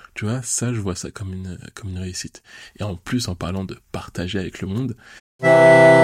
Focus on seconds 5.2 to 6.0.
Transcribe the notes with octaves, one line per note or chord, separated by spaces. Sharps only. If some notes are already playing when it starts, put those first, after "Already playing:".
C3 E3 E5